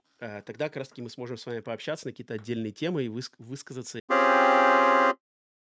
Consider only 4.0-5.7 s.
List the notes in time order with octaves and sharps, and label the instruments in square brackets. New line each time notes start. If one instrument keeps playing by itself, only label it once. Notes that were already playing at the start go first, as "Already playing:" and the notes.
[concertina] C4 C#4 F4 G4 G#4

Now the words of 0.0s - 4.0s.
тогда как раз-таки мы сможем с вами пообщаться на какие-то отдельные темы и выск- высказаться